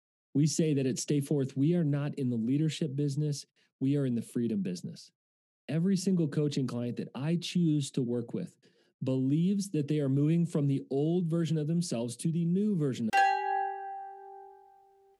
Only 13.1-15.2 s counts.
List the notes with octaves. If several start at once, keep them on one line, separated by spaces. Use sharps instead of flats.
G4 G#5